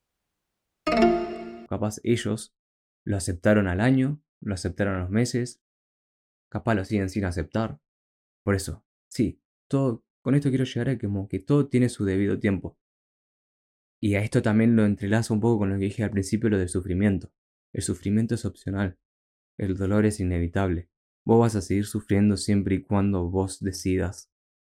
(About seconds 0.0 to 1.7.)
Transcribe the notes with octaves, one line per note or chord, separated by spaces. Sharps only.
D#4
A#3
A3
F4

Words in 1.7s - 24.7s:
capaz ellos lo aceptaron al año, lo aceptaron a los meses, capaz lo siguen sin aceptar. Por eso, sí, todo, con esto quiero llegar a que, como que todo tiene su debido tiempo. Y a esto también lo entrelazo un poco con lo que dije al principio, lo del sufrimiento. El sufrimiento es opcional. El dolor es inevitable. Vos vas a seguir sufriendo siempre y cuando vos decidas